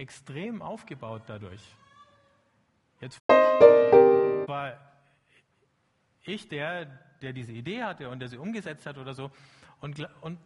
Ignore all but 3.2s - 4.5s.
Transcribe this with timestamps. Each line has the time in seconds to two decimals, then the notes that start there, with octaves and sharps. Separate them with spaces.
3.29 C5 D#5
3.61 A#4 D5
3.92 G4 A#4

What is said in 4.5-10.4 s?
war ich der, der diese Idee hatte und der sie umgesetzt hat oder so. Und, und